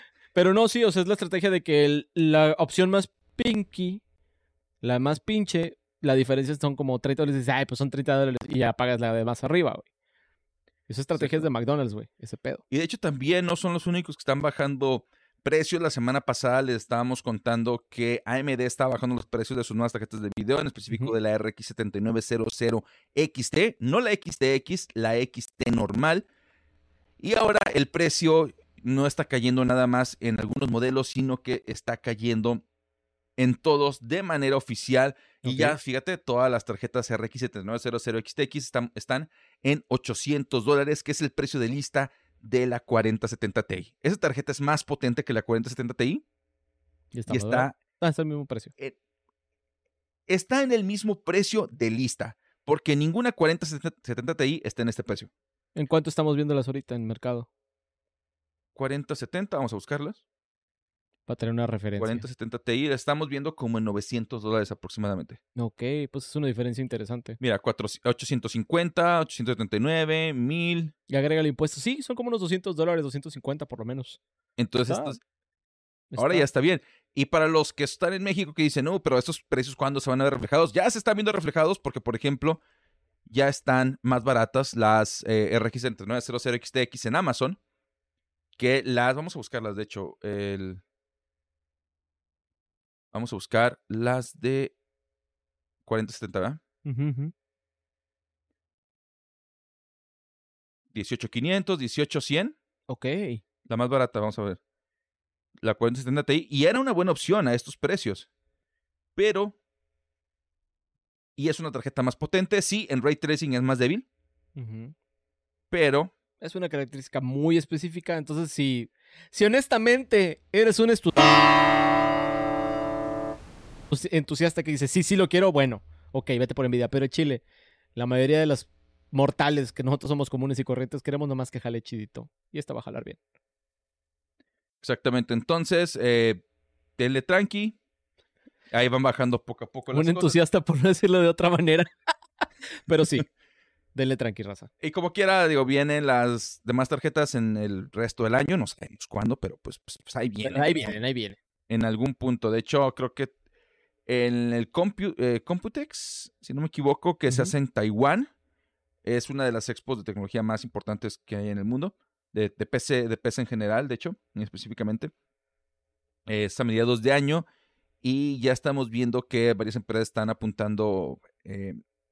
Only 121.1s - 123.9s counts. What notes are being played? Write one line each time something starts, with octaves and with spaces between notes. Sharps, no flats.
A2 D3 D#4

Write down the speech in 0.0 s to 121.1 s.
Pero no, sí, o sea, es la estrategia de que el- la opción más pinky, la más pinche, la diferencia son como 30 dólares. Y dices, ay, pues son 30 dólares y ya pagas la de más arriba, güey. Esa estrategia es de McDonald's, güey. Ese pedo. Y de hecho también no son los únicos que están bajando precios. La semana pasada les estábamos contando que AMD está bajando los precios de sus nuevas tarjetas de video, en específico de la RX 7900 XT, no la XTX, la XT normal. Y ahora el precio no está cayendo nada más en algunos modelos, sino que está cayendo en todos de manera oficial. Y ya, fíjate, todas las tarjetas RX 7900 XTX están, están en 800 dólares, que es el precio de lista de la 4070 Ti. Esa tarjeta es más potente que la 4070 Ti Y está. y está. Ah, está al mismo precio. está en el mismo precio de lista, porque ninguna 4070 Ti está en este precio. ¿En cuánto estamos viéndolas ahorita en mercado? 4070, vamos a buscarlas. Para tener una referencia. 4070 Ti la estamos viendo como en 900 dólares aproximadamente. Ok, pues es una diferencia interesante. Mira, 4 850, 879, 1000. Y agrega el impuesto. Sí, son como unos 200 dólares, 250 por lo menos. Entonces, estos- ahora ya Está- bien. Y para los que están en México que dicen, no, pero estos precios, ¿cuándo se van a ver reflejados? Ya se están viendo reflejados porque, por ejemplo, ya están más baratas las eh, RX 7900 XTX en Amazon que las, vamos a buscarlas, de hecho, el... Vamos a buscar las de 4070, ¿verdad? Ujú, ujú. 18500, 18100, Ok. la más barata, vamos a ver. La 4070 Ti, y era una buena opción a estos precios. Pero y es una tarjeta más potente. Sí, en ray tracing es más débil, pero Es una característica muy específica. Entonces, si, si honestamente eres un